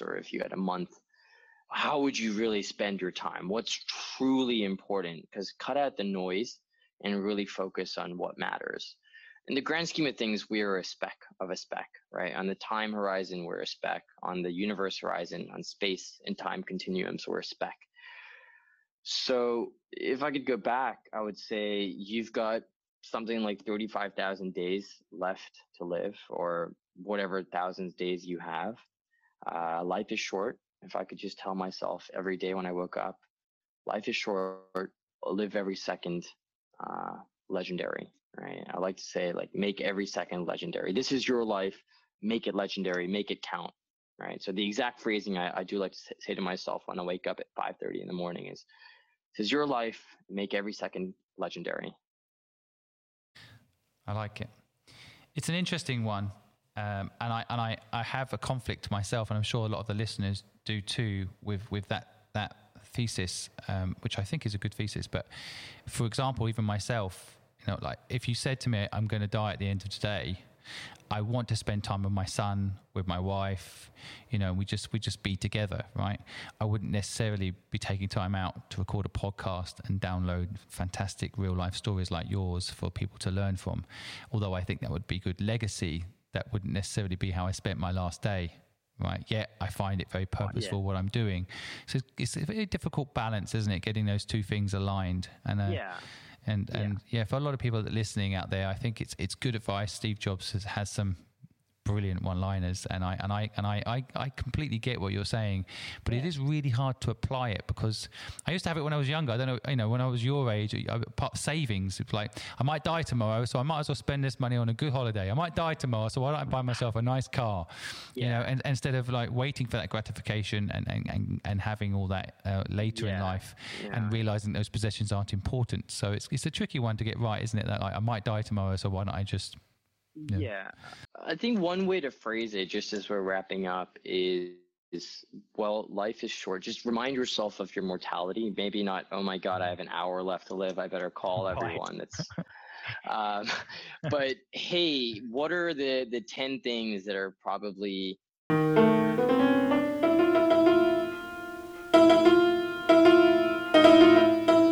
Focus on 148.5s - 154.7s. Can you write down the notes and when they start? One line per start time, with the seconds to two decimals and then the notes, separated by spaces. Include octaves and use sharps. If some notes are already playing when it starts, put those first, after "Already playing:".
Already playing: D#3
148.76 A3
149.18 B3
149.29 C4
149.39 C#4
149.71 D4
150.03 E4
150.19 F4
150.35 E4
150.50 E4
150.66 F4
151.94 E4
152.10 E4
152.25 F4
152.89 E4
153.05 F4
153.74 D#4
153.84 E4
154.01 F4
154.16 E4
154.48 E4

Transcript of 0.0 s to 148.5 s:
Or if you had a month, how would you really spend your time? What's truly important? Because cut out the noise and really focus on what matters in the grand scheme of things, we are a speck of a speck, right? On the time horizon, we're a speck. On the universe horizon, on space and time continuums, we're a speck. So if I could go back, I would say you've got something like 35,000 days left to live, or whatever thousands days you have. Uh, life is short. If I could just tell myself every day when I woke up, life is short, live every second uh, legendary right? I like to say like make every second legendary. This is your life. Make it legendary. Make it count, right? So the exact phrasing I, I do like to say to myself when I wake up at 5:30 in the morning is, "This is your life. Make every second legendary." I like it. It's an interesting one, um, and I and I, I have a conflict myself, and I'm sure a lot of the listeners do too with with that that thesis, um, which I think is a good thesis. But for example, even myself, you know, like if you said to me, "I'm going to die at the end of today," I want to spend time with my son, with my wife, you know, we just we just be together, right? I wouldn't necessarily be taking time out to record a podcast and download fantastic real life stories like yours for people to learn from. Although I think that would be good legacy, that wouldn't necessarily be how I spent my last day. Right. Yet I find it very purposeful yeah. what I'm doing. So it's a very difficult balance, isn't it? Getting those two things aligned. And uh, yeah and and yeah. yeah, for a lot of people that are listening out there, I think it's it's good advice. Steve Jobs has, has some brilliant one-liners, and I and I and I I, I completely get what you're saying, but yeah. it is really hard to apply it because I used to have it when I was younger. I don't know, you know, when I was your age, part savings. It's like I might die tomorrow, so I might as well spend this money on a good holiday. I might die tomorrow, so why don't I buy myself a nice car? Yeah. You know, and, instead of like waiting for that gratification and and, and, and having all that uh, later yeah. in life and realizing those possessions aren't important. So it's it's a tricky one to get right, isn't it? That like I might die tomorrow, so why don't I just yeah. yeah. I think one way to phrase it, just as we're wrapping up, is, is well, life is short. Just remind yourself of your mortality. Maybe not, oh my God, I have an hour left to live. I better call everyone. That's, um, but hey, what are the the ten things that are probably,